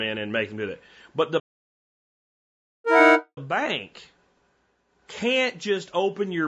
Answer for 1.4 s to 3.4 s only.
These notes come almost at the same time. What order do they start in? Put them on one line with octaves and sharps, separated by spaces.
A#4 E4 F#5 D#4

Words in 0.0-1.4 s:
in and make them do that. But the